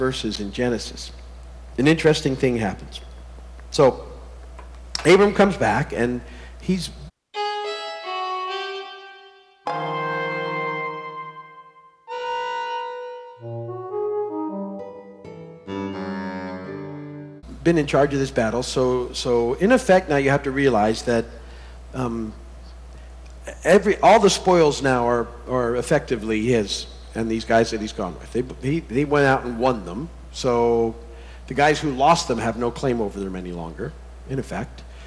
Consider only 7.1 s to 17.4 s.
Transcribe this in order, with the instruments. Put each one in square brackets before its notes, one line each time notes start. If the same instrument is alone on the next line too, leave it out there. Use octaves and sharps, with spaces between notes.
[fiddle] G#4
E5
F#4
G4
[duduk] D#3 [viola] F3 C5 [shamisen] F5 G#5 [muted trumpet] C6
[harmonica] B4 A#5
[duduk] A#2
F#4
G#4
G#4
D#4
G3
[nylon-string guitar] B4
E3 A4
[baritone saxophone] G2 [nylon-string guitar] C#4 F#4 G4
[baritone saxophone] F#2 [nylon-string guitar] G3
[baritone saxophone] D3 [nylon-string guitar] D4 G4 D5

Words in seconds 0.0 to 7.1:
verses in Genesis, an interesting thing happens. So, Abram comes back, and he's